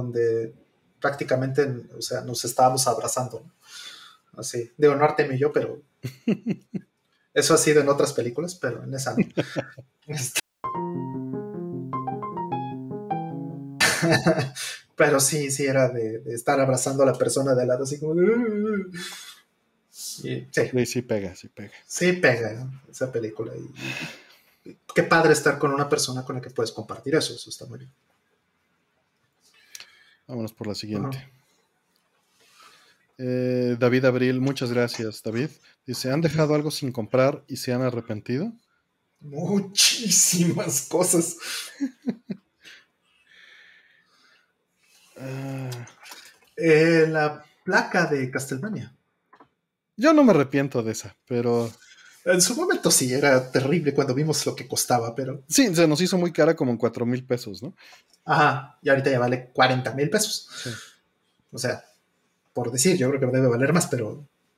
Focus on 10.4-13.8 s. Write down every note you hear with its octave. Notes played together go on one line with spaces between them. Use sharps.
C6
F3 A#5
C3
C3
G#3
F3
C3
C3 C6
G5
G#3
C6
F3 A#5
C3 G#5
C3
G#3
E3 G5
C#3
C#3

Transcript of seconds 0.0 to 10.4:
donde prácticamente, o sea, nos estábamos abrazando, Así, digo, no Artem y yo, pero eso ha sido en otras películas, pero en esa no.